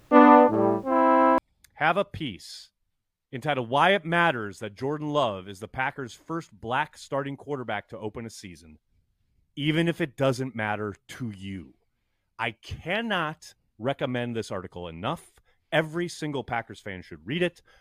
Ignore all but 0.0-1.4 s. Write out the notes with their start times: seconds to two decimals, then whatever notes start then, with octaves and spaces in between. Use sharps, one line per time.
0.12 B3 D4
0.48 A2 G3
0.85 C4 E4